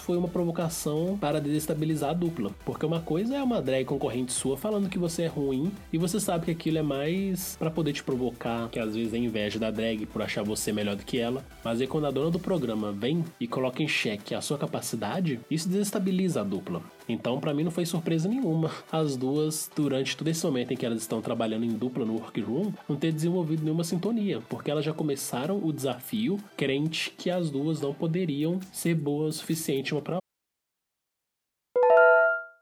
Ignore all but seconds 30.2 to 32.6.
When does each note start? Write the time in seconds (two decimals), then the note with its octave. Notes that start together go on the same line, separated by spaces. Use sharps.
31.76 B4
31.83 A5
31.90 E5
31.97 F6